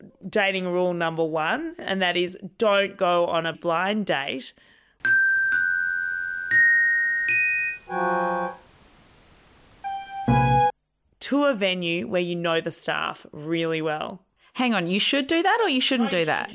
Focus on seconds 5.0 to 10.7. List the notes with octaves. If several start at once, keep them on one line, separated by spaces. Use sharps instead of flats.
G6
F#6
A#6
D#7
F3 F#3 F#4 B4 G5 G#5
G5
A#1 C3 A#3 B4 G#5